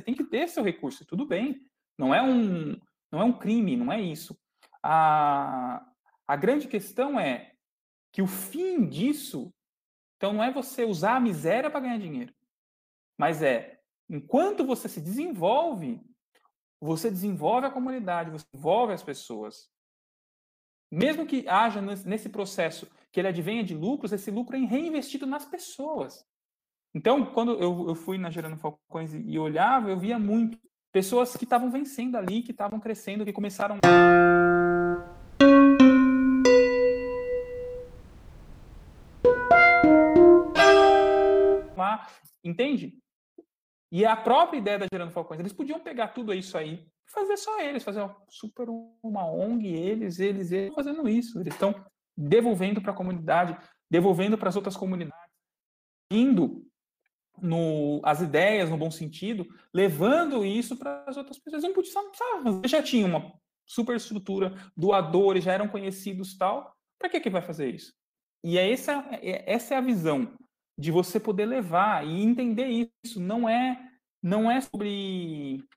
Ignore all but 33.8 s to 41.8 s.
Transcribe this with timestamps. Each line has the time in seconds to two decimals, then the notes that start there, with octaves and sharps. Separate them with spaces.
33.83 F3
35.40 C#4
35.80 C4
36.45 B4
39.25 B4
39.51 F5
39.84 D#4
40.16 F4
40.55 D#4 G4 E5